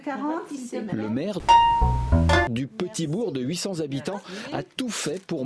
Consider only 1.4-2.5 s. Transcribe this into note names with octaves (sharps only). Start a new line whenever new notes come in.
A#5
B1
E2
D4 F4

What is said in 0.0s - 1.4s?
40, le maire